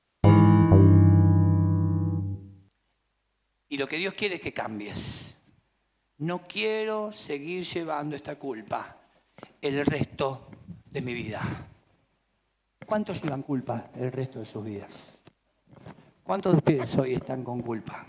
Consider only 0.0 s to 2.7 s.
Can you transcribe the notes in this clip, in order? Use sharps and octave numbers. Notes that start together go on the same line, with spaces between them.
G#2 D#3 E3
G2